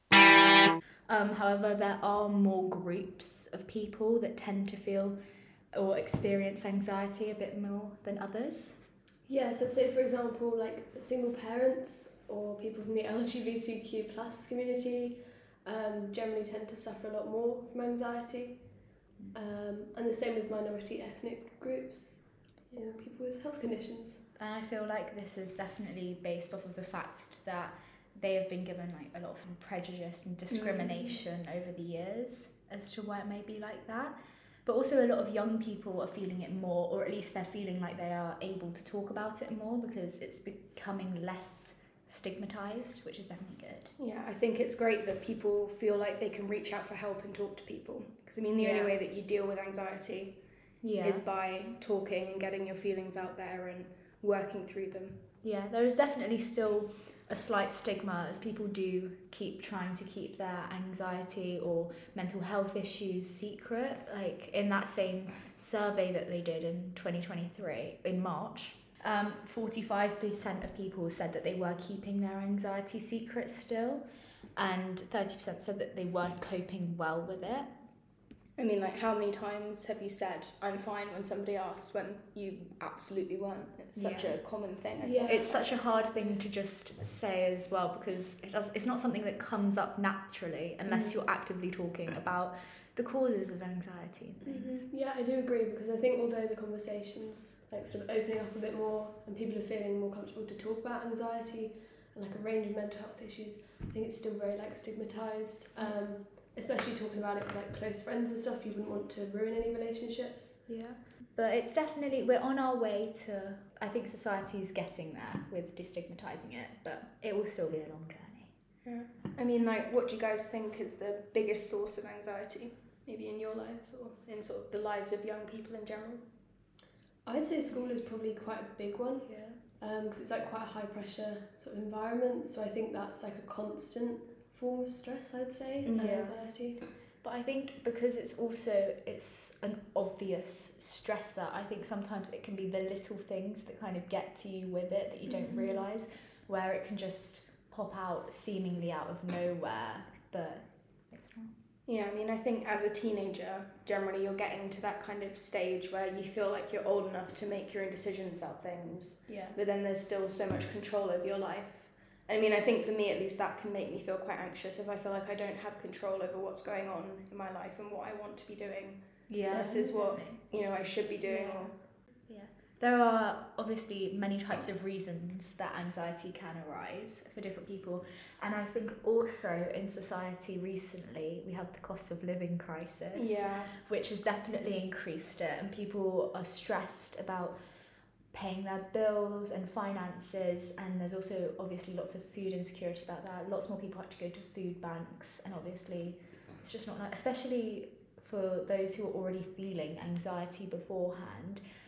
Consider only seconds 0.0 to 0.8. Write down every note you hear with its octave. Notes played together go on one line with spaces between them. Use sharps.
E3 G3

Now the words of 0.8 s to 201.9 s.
Um, however, there are more groups of people that tend to feel or experience anxiety a bit more than others. Yeah, so say for example, like single parents or people from the LGBTQ plus community um, generally tend to suffer a lot more from anxiety. Um, and the same with minority ethnic groups, you know, people with health conditions. And I feel like this is definitely based off of the fact that they have been given like a lot of prejudice and discrimination mm. over the years as to why it may be like that. But also, a lot of young people are feeling it more, or at least they're feeling like they are able to talk about it more because it's becoming less stigmatized, which is definitely good. Yeah, I think it's great that people feel like they can reach out for help and talk to people. Because I mean, the yeah. only way that you deal with anxiety yeah. is by talking and getting your feelings out there and working through them. Yeah, there is definitely still a slight stigma as people do keep trying to keep their anxiety or mental health issues secret. Like in that same survey that they did in 2023 in March, um, 45% of people said that they were keeping their anxiety secret still, and 30% said that they weren't coping well with it. I mean, like, how many times have you said, I'm fine when somebody asks when you absolutely weren't? It's such yeah. a common thing. I yeah, it's such a hard thing to just say as well because it does, it's not something that comes up naturally unless mm. you're actively talking about the causes of anxiety and things. Mm-hmm. Yeah, I do agree because I think although the conversations like sort of opening up a bit more and people are feeling more comfortable to talk about anxiety and like a range of mental health issues, I think it's still very like stigmatized. Um, especially talking about it with like close friends and stuff, you wouldn't want to ruin any relationships. Yeah. But it's definitely, we're on our way to, I think society is getting there with destigmatizing it, but it will still be a long journey. Yeah. I mean, like, what do you guys think is the biggest source of anxiety, maybe in your lives or in sort of the lives of young people in general? I'd say school is probably quite a big one. Yeah. Because um, it's like quite a high pressure sort of environment, so I think that's like a constant form of stress, I'd say, and yeah. anxiety. But I think because it's also it's an obvious stressor, I think sometimes it can be the little things that kind of get to you with it that you don't mm-hmm. realise, where it can just pop out seemingly out of nowhere, but it's not. Yeah, I mean, I think as a teenager, generally you're getting to that kind of stage where you feel like you're old enough to make your own decisions about things. Yeah. But then there's still so much control over your life I mean, I think for me at least, that can make me feel quite anxious if I feel like I don't have control over what's going on in my life and what I want to be doing. Yeah, this is what you know I should be doing. Yeah. yeah. There are obviously many types of reasons that anxiety can arise for different people. And I think also in society recently, we have the cost of living crisis, yeah. which has definitely increased it. And people are stressed about paying their bills and finances and there's also obviously lots of food insecurity about that lots more people have to go to food banks and obviously it's just not like, especially for those who are already feeling anxiety beforehand